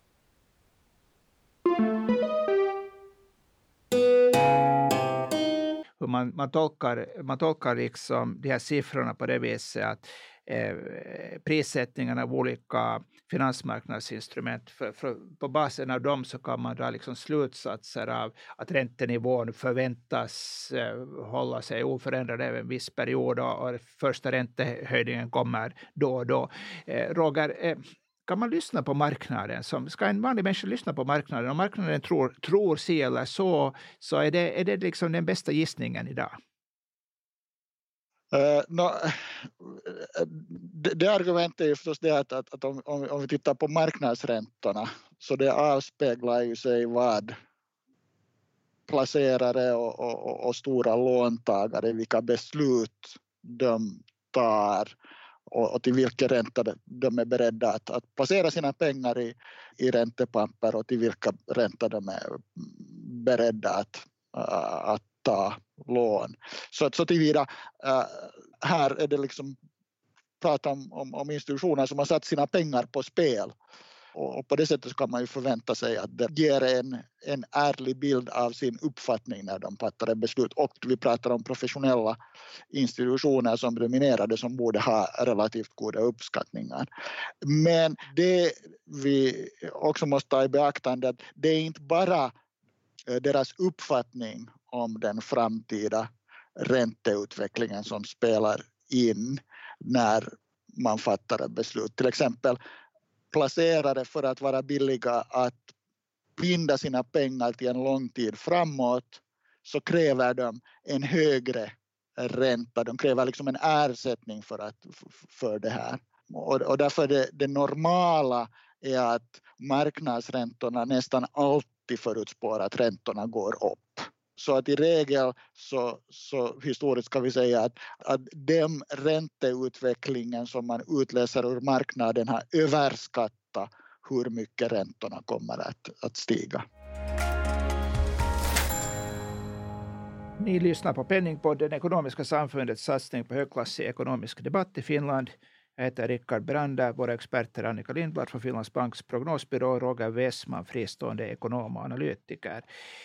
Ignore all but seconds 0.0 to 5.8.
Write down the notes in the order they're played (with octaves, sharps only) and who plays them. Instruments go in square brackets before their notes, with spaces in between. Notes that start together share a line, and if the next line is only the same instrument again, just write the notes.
[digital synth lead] F4
A3
B4
D#5
G4
[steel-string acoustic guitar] B3
C#3
C3
D#4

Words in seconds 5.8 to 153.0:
hur man, man tolkar, man tolkar liksom de här siffrorna på det viset att eh, prissättningen av olika finansmarknadsinstrument. För, för, på basen av dem så kan man dra liksom slutsatser av att räntenivån förväntas eh, hålla sig oförändrad över en viss period och, och första räntehöjningen kommer då och då. Eh, Roger, eh, kan man lyssna på marknaden? Som, ska en vanlig människa lyssna på marknaden? Om marknaden tror, tror si eller så, så är det, är det liksom den bästa gissningen idag? Eh, uh, no, det, det argumentet är ju förstås det att, att, att om, om, vi tittar på marknadsräntorna så det avspeglar ju sig vad placerare och, och, och, stora låntagare, vilka beslut de tar och, och till vilken ränta de är beredda att, att placera sina pengar i, i räntepapper och till vilka ränta de är beredda att, äh, att ta lån. Så, så tillvida äh, här är det liksom prata om, om, om, institutioner som har satt sina pengar på spel. Och, på det sättet kan man ju förvänta sig att det ger en, en ärlig bild av sin uppfattning när de fattar ett beslut. Och vi pratar om professionella institutioner som dominerade som borde ha relativt goda uppskattningar. Men det vi också måste ta i beaktande att det är inte bara eh, deras uppfattning om den framtida ränteutvecklingen som spelar in när man fattar ett beslut. Till exempel placerare för att vara billiga att binda sina pengar till en lång tid framåt så kräver de en högre ränta. De kräver liksom en ersättning för, att, för det här. Och, och därför det, det normala är att marknadsräntorna nästan alltid förutspår att räntorna går upp. Så att i regel så, så historiskt kan vi säga att, att den ränteutvecklingen som man utläser ur marknaden har överskattat hur mycket räntorna kommer att, att stiga. Ni lyssnar på Penningpodden, Ekonomiska samfundets satsning på högklassig ekonomisk debatt i Finland. Jag heter Rickard Brander. Våra experter Annika Lindblad från Finlands Banks prognosbyrå, och Roger Westman, fristående ekonom och analytiker